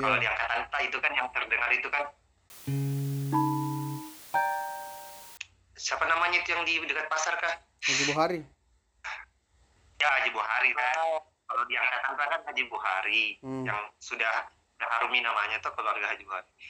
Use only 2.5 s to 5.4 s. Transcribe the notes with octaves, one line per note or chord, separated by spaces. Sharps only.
C#3
D#4 A5 B5
D5 G5 A#5 G6